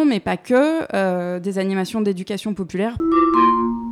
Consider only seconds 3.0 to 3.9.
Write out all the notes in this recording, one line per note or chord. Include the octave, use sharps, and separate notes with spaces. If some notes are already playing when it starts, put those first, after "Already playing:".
Already playing: E4
F4 D6
A#3 C6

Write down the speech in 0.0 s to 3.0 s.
mais pas que, des animations d'éducation populaire